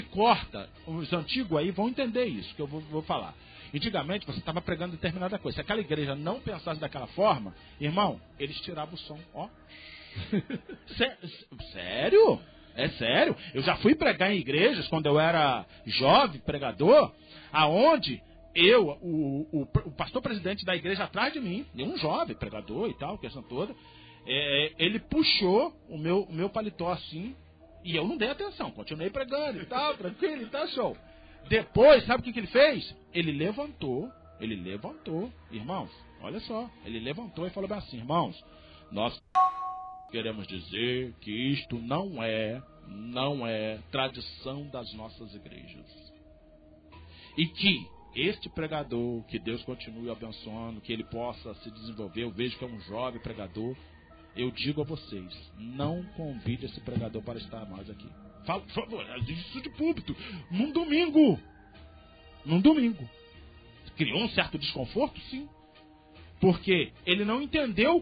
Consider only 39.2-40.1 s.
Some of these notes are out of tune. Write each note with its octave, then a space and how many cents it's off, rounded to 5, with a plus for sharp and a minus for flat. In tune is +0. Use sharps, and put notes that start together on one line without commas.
F#5 +15 C#6 -15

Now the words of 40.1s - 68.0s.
queremos dizer que isto não é, não é tradição das nossas igrejas. E que este pregador, que Deus continue abençoando, que ele possa se desenvolver, eu vejo que é um jovem pregador, eu digo a vocês, não convide esse pregador para estar mais aqui. Fala, por favor, isso de púlpito, num domingo. Num domingo. Criou um certo desconforto? Sim. Porque ele não entendeu o